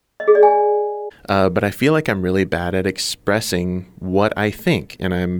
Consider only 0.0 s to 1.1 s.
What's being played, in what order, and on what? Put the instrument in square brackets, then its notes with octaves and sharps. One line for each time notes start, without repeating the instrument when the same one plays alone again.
[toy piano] D#5
G#4
D5
G#5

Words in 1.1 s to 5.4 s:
uh, but I feel like I'm really bad at expressing what I think, and I'm